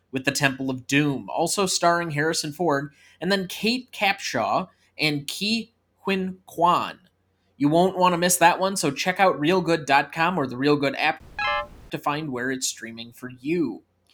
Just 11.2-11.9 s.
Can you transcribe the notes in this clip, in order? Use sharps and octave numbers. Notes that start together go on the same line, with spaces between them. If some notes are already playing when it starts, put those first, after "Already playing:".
D5 G#5 C6 E6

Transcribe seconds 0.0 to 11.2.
with the Temple of Doom, also starring Harrison Ford and then Kate Capshaw and Ke Huy Quan. You won't want to miss that one, so check out reelgood.com or the Reelgood app